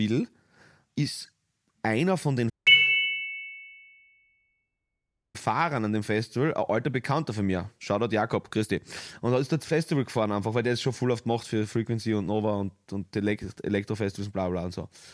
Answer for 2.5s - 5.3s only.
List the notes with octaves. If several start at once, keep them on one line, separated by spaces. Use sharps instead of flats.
C#7 E7 F#7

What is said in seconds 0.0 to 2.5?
will, ist einer von den